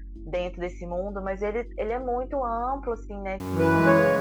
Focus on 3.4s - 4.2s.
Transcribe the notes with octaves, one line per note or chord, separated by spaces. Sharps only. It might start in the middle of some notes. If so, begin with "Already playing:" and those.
Already playing: F#2
E3
B4
G#3
C#5
C#3